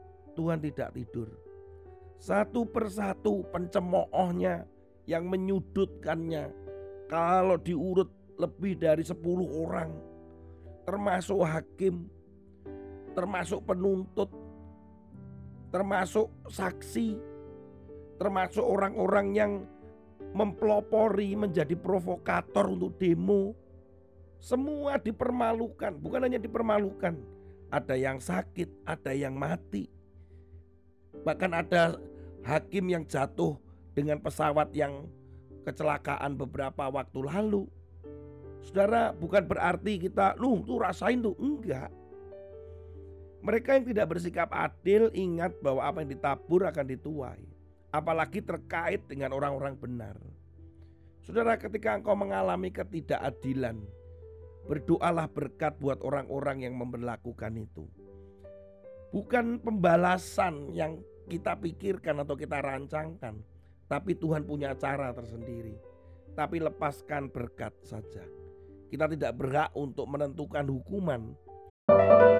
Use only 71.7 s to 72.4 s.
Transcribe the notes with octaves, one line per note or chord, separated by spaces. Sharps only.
G2 D5
E5
A3 D5
B4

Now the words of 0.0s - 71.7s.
Tuhan tidak tidur. Satu persatu pencemoohnya yang menyudutkannya, kalau diurut lebih dari 10 orang, termasuk hakim, termasuk penuntut, termasuk saksi, termasuk orang-orang yang mempelopori menjadi provokator untuk demo. Semua dipermalukan, bukan hanya dipermalukan, ada yang sakit, ada yang mati. Bahkan ada hakim yang jatuh dengan pesawat yang kecelakaan beberapa waktu lalu. Saudara, bukan berarti kita, lu tuh rasain tuh, enggak. Mereka yang tidak bersikap adil ingat bahwa apa yang ditabur akan dituai. Apalagi terkait dengan orang-orang benar. Saudara ketika engkau mengalami ketidakadilan. Berdoalah berkat buat orang-orang yang memperlakukan itu. Bukan pembalasan yang kita pikirkan atau kita rancangkan. Tapi Tuhan punya cara tersendiri. Tapi lepaskan berkat saja. Kita tidak berhak untuk menentukan hukuman